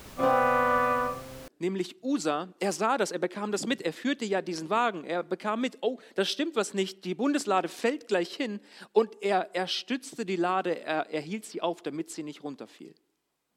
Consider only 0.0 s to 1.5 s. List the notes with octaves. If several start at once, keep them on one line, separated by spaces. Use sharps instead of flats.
C3 B3 C4 D5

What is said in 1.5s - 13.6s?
nämlich Usa, er sah das, er bekam das mit, er führte ja diesen Wagen, er bekam mit, oh, das stimmt was nicht, die Bundeslade fällt gleich hin und er, er stützte die Lade, er, er hielt sie auf, damit sie nicht runterfiel.